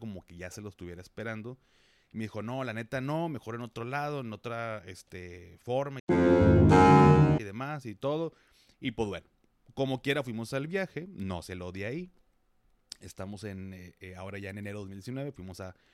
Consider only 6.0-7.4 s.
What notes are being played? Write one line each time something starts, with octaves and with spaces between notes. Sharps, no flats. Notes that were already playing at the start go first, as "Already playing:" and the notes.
F2 F3
F#2
G#1
G#1
F#2 G#3
D3
D#2
D#4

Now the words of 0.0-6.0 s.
como que ya se lo estuviera esperando. Y me dijo, no, la neta no, mejor en otro lado, en otra este, forma